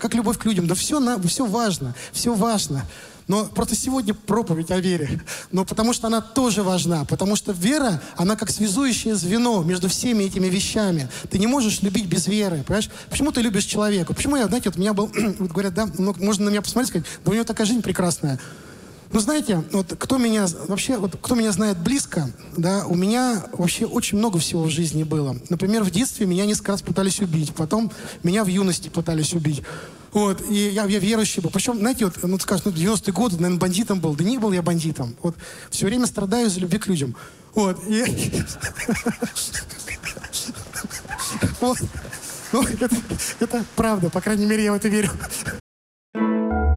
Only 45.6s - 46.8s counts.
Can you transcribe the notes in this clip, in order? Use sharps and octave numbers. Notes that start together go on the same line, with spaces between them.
A3 E4 B4
D2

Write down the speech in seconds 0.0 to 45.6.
Как любовь к людям? Да все, на, все важно, все важно. Но просто сегодня проповедь о вере. Но потому что она тоже важна. Потому что вера, она как связующее звено между всеми этими вещами. Ты не можешь любить без веры. Понимаешь? Почему ты любишь человека? Почему я, знаете, вот у меня был, вот говорят, да, ну, можно на меня посмотреть сказать, да у него такая жизнь прекрасная. Ну, знаете, вот кто меня, вообще, вот кто меня знает близко, да, у меня вообще очень много всего в жизни было. Например, в детстве меня несколько раз пытались убить, потом меня в юности пытались убить. Вот, и я, я верующий был. Причем, знаете, вот, ну, скажешь, ну, 90-е годы, наверное, бандитом был. Да не был я бандитом. Вот, все время страдаю из-за любви к людям. Вот, и... Вот. Ну, это, это правда, по крайней мере, я в это верю.